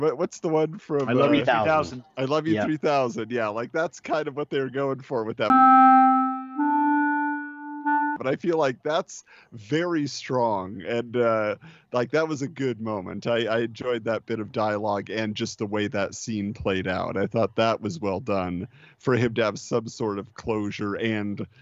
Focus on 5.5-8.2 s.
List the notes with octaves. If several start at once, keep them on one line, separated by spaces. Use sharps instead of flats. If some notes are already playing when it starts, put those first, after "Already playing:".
Already playing: C4
D4
D4